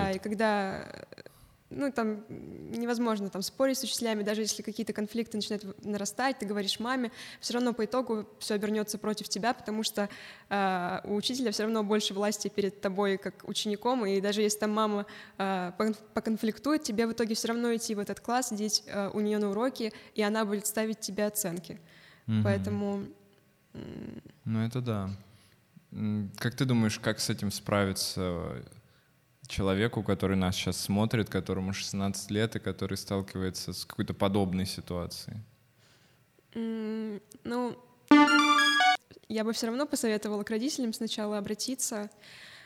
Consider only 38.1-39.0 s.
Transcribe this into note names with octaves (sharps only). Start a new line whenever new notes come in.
D4
F6
D6
G#6
F#5